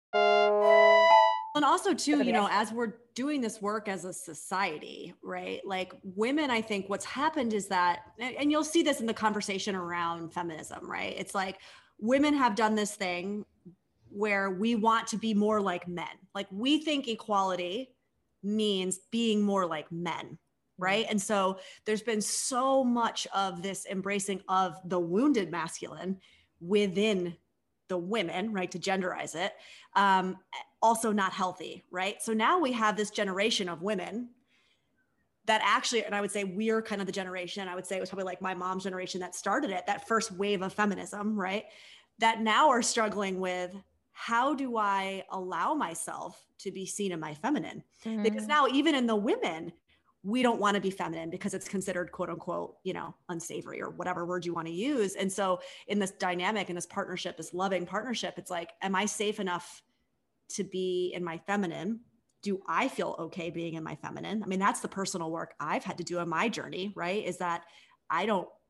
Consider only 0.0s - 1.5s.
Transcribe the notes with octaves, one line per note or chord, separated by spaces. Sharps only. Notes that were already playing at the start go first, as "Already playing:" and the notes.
G#3 F5
E5 B5
G#5 A5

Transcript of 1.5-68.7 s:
and also too you know as we're doing this work as a society right? Like women i think what's happened is that and you'll see this in the conversation around feminism right? It's like women have done this thing where we want to be more like men. Like we think equality means being more like men right? And so there's been so much of this embracing of the wounded masculine within the women, right, to genderize it, um, also not healthy, right? So now we have this generation of women that actually, and I would say we're kind of the generation, I would say it was probably like my mom's generation that started it, that first wave of feminism, right? That now are struggling with how do I allow myself to be seen in my feminine? Mm-hmm. Because now, even in the women, we don't want to be feminine because it's considered quote unquote, you know, unsavory or whatever word you want to use. And so in this dynamic, in this partnership, this loving partnership, it's like, am I safe enough to be in my feminine? Do I feel okay being in my feminine? I mean, that's the personal work I've had to do in my journey, right? Is that I don't,